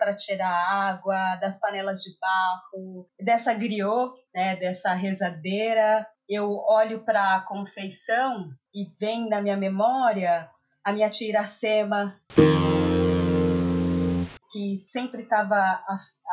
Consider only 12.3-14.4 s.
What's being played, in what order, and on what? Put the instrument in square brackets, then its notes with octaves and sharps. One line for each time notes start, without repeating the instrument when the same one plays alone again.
[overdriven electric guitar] F2 [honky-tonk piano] D#3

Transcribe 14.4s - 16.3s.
que sempre estava